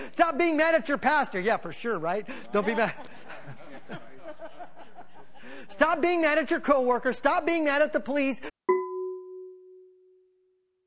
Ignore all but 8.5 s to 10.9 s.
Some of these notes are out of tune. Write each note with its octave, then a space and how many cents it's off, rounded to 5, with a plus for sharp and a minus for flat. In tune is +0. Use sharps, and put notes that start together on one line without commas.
F#4 +0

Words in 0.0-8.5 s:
Stop being mad at your pastor. Yeah, for sure, right? Don't be mad. Stop being mad at your coworker. Stop being mad at the police.